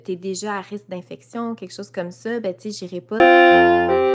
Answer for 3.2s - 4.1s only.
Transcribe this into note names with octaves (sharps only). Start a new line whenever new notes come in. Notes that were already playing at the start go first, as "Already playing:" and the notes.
Already playing: C4 F4
F2
C4 G4